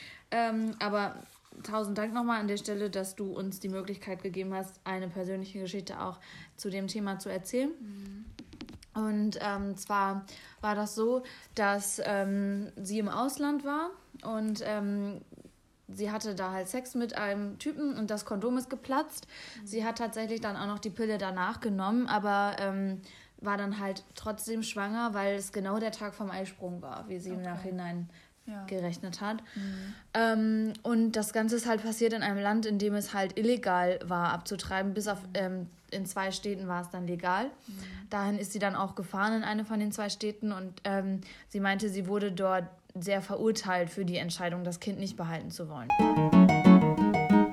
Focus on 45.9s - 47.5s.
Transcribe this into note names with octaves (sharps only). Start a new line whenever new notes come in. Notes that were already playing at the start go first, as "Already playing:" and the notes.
Already playing: G#5
A3 D#4
D#3
F#3 A3 C#4 E4
D#3 F#5
F#3 A3 C#4 E4
D#3
G#3 D#4
D#3 F#5
G#3 D#4